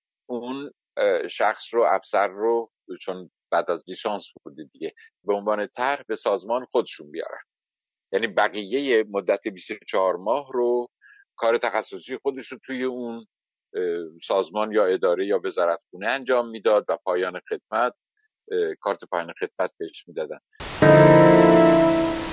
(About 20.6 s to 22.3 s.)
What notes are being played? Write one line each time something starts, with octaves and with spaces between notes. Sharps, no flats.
D3 F3 A#3 D#4 E4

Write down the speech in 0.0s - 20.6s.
اون شخص رو افسر رو چون بعد از لیسانس بوده دیگه به عنوان طرح به سازمان خودشون بیارن. یعنی بقیه مدت 24 ماه رو کار تخصصی خودش رو توی اون سازمان یا اداره یا وزارتخونه انجام می‌داد و پایان خدمت کارت پایان خدمت بهش می‌دادن.